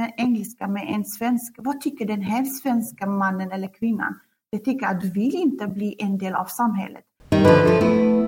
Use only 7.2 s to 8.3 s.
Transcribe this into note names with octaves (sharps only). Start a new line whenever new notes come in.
D#3 G3 D#4
D3 F3 B4
C3 F3 A4
A3 B3 E4